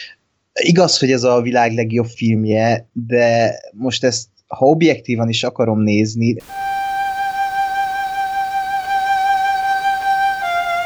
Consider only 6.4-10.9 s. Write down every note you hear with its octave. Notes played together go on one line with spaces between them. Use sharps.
G5
G5
G5
G5
F5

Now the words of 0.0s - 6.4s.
Igaz, hogy ez a világ legjobb filmje, de most ezt ha objektívan is akarom nézni,